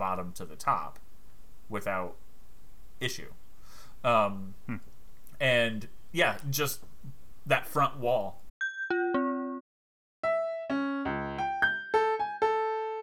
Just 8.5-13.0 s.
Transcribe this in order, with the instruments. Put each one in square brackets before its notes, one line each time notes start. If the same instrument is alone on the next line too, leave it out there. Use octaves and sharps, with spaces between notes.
[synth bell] G6
F4
C4
[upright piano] E5
C#4
C#2
G5
G6
A4
G#5
A4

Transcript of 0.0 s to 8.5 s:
bottom to the top without issue. Um, Hmm. And yeah, just that front wall.